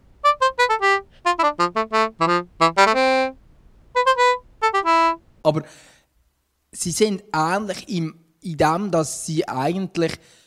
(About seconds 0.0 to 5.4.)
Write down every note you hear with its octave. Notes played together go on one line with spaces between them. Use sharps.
D5
C5
B4
A4
G4
F4
E4
D4
F3
A3
A3
E3
F3
E3
G3
A3
C4
B4
C5
B4
A4
G4
E4